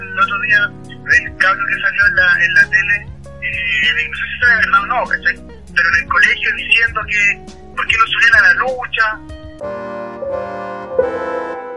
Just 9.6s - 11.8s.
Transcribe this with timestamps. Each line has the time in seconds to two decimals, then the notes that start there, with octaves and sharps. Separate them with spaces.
9.61 A#2 G3 A#3 D4 F4 D5
10.22 C#5
10.30 A#2 G3 A#3 D4 F4 C5
10.90 C5
10.98 F3 G#3 C4 E4 A4 B4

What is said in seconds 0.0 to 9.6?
El otro día, el cabro que salió en la, en la tele, eh, no sé si será verdad o no, ¿cachai? Pero en el colegio diciendo que, ¿por qué no se a la lucha?